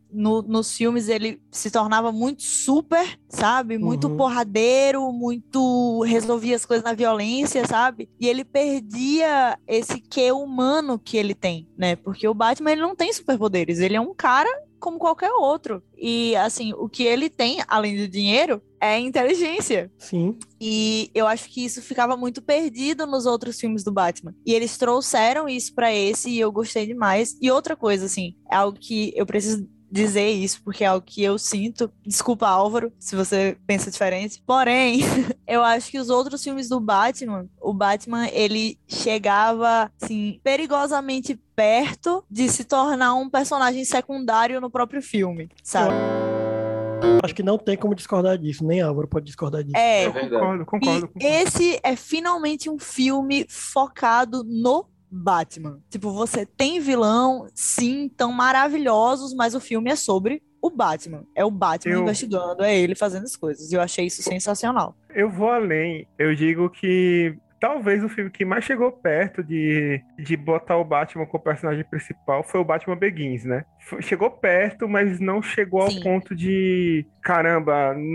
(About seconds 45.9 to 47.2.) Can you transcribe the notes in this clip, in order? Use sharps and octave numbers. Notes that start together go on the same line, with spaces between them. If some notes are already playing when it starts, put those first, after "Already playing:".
Already playing: A2 G3 C4 E4
A#2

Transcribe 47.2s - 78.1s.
Eu acho que não tem como discordar disso, nem Álvaro pode discordar disso. É, É verdade. Concordo, concordo. e concordo. esse é finalmente um filme focado no Batman. Tipo, você tem vilão, sim, tão maravilhosos, mas o filme é sobre o Batman. É o Batman Eu- investigando, é ele fazendo as coisas. E eu achei isso sensacional. Eu vou além. Eu digo que talvez o filme que mais chegou perto de, de botar o Batman como personagem principal foi o Batman Begins, né? Chegou perto, mas não chegou ao Sim. ponto de, caramba,